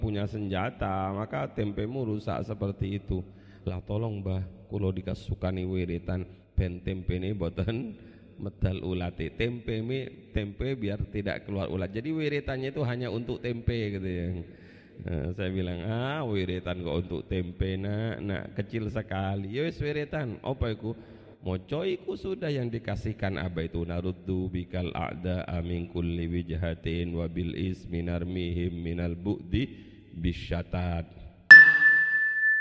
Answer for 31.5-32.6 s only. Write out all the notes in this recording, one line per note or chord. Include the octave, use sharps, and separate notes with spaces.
A6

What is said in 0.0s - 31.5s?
punya senjata maka tempemu rusak seperti itu. Lah tolong bah kulo dikasukani wiritan ben tempe ini boten medal ulate tempe mi tempe biar tidak keluar ulat. Jadi wiritannya itu hanya untuk tempe gitu ya. Nah, saya bilang ah wiritan kok untuk tempe nak? Nak kecil sekali. Ya wis wiritan apa itu moco iku sudah yang dikasihkan apa itu naruddu bikal a'da amin kulli wijhatin wa bil ismi narmihim minal bu'di bisyatat.